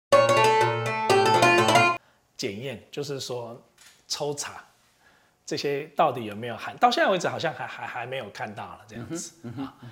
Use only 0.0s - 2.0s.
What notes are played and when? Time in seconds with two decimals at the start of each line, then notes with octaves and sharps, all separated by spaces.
0.12 A#2 C#5
0.29 C#5
0.37 A3
0.44 A4
0.61 A#2
0.86 A3
1.10 A2 G4
1.26 A4
1.34 F3 A3
1.42 F4
1.58 A2 A4
1.68 E4
1.75 F4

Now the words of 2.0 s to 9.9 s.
检验就是说抽查，这些到底有没有含？到现在为止好像还还还没有看到了这样子、嗯嗯、啊。